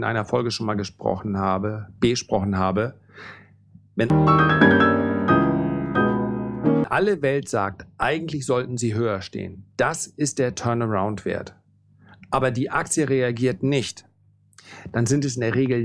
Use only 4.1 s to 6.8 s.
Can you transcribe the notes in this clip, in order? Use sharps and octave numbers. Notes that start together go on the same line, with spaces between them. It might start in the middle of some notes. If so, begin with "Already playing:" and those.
Already playing: D#2 D#3 G3
C#6 E6
D#6 G6
E6 G#6
G2 G3 A#3 C#4 G#6
G6
E6 G#6
C#2 C#3 E3 D#6 G6
C#2 B2 G#3 B3 D#6 G6
D#3 A#3 C#4